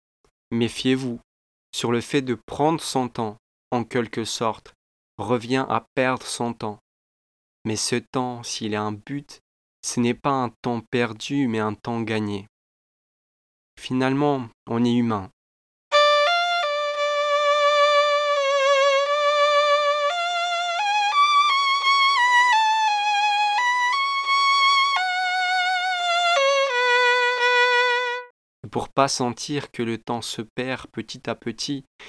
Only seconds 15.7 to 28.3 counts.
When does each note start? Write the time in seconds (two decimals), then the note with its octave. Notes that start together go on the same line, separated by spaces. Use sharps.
15.92 D5
16.27 F5
16.63 D5
16.97 D5
18.36 C#5
19.06 D5
20.10 F5
20.79 G#5
21.14 D6
21.49 C#6
21.84 C#6
22.18 B5
22.53 A5
22.88 G#5
23.58 B5
23.92 C#6
24.27 C#6
24.97 F#5
26.00 F5
26.36 C#5
26.71 B4
27.40 B4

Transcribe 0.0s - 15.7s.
Méfiez-vous sur le fait de prendre son temps, en quelque sorte, revient à perdre son temps. Mais ce temps, s'il a un but, ce n'est pas un temps perdu, mais un temps gagné. Finalement, on est humain.